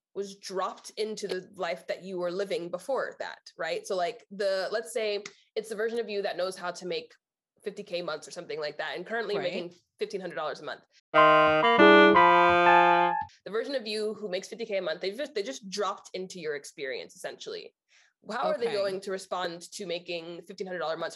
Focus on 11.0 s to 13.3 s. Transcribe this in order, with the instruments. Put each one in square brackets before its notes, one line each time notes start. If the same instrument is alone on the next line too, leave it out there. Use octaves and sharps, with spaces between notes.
[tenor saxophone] D#3 [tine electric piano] E5 C6
[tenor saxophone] A#3 [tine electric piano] B5
[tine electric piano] G3 E4 G#4 [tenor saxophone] D4
[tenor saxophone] F3 [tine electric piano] A5 B5 C6
[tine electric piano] G#5 A5